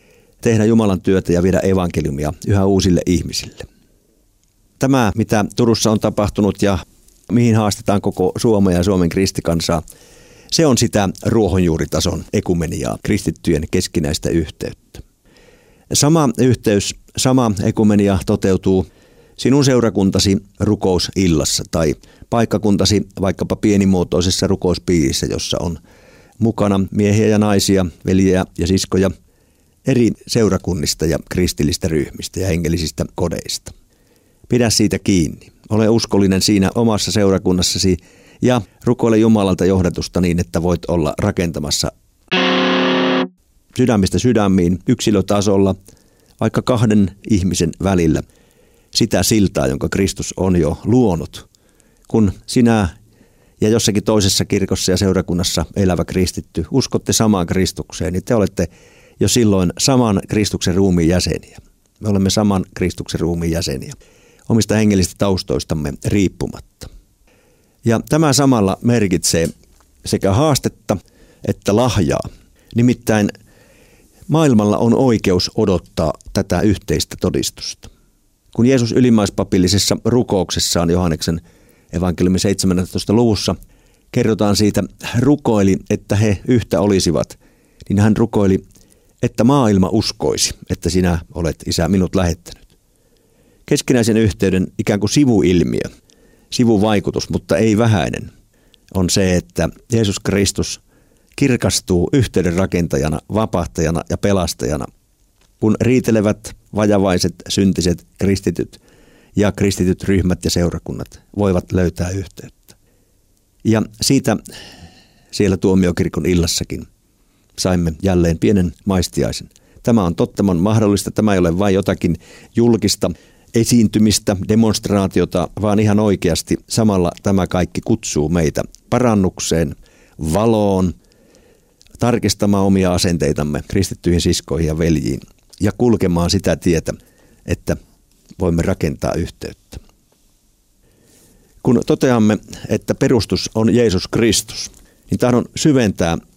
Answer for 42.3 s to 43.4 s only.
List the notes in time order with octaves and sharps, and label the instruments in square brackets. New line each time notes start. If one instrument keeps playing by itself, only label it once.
[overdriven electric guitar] F#3 C4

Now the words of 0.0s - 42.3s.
tehdä Jumalan työtä ja viedä evankeliumia yhä uusille ihmisille. Tämä, mitä Turussa on tapahtunut ja mihin haastetaan koko Suomea ja Suomen kristikansaa, se on sitä ruohonjuuritason ekumeniaa, kristittyjen keskinäistä yhteyttä. Sama yhteys, sama ekumenia toteutuu sinun seurakuntasi rukousillassa tai paikkakuntasi vaikkapa pienimuotoisessa rukouspiirissä, jossa on mukana miehiä ja naisia, veljiä ja siskoja eri seurakunnista ja kristillistä ryhmistä ja hengellisistä kodeista. Pidä siitä kiinni. Ole uskollinen siinä omassa seurakunnassasi ja rukoile Jumalalta johdatusta niin, että voit olla rakentamassa